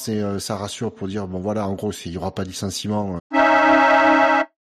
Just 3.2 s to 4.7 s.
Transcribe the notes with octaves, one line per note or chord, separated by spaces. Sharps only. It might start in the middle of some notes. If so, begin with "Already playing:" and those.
C#4 D#4 E5